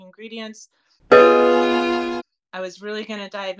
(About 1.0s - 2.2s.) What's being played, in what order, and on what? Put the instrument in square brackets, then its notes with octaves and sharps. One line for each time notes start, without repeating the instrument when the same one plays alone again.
[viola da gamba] B3 F4 [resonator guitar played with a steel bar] G#4 [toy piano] B4 C#5 D#5